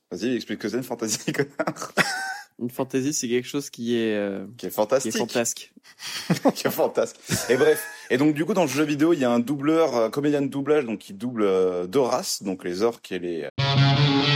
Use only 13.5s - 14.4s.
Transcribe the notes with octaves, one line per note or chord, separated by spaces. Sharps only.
C#3
C#3
D3
C#3
D3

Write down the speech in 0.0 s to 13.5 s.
Vas-y, explique que c'est une fantasy, connard. Une fantasy, c'est quelque chose qui est, euh, qui est qui est fantastique. fantasque. qui est fantasque. Et bref. Et donc, du coup, dans le jeu vidéo, il y a un doubleur, euh, comédien de doublage, donc qui double euh, deux races, donc les orques et les, euh, et